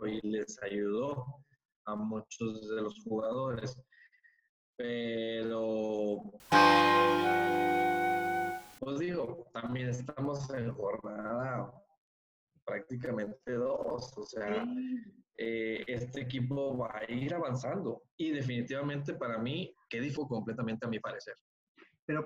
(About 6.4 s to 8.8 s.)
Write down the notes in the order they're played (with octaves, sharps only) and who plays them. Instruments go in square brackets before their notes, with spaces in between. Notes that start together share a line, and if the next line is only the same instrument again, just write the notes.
[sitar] G2 F3 [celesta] G#5 G6 [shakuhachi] C6
[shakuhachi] F#5